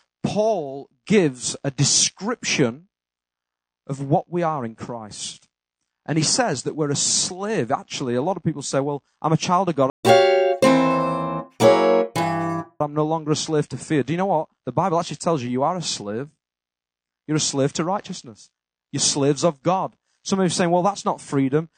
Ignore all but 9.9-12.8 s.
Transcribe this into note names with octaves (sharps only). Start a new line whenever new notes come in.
E4 F#4 G4 C5 C#5 F5
D#2 E3 C4 C5
F#3 A#3 E4 G#4 C#5
G2 E3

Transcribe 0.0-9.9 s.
Paul gives a description of what we are in Christ. And he says that we're a slave. Actually, a lot of people say, well, I'm a child of God.